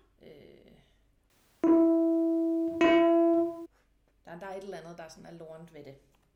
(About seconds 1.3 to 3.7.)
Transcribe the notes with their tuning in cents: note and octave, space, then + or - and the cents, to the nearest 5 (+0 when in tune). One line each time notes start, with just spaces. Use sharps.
E4 +0
E4 +30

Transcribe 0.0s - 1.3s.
Øh,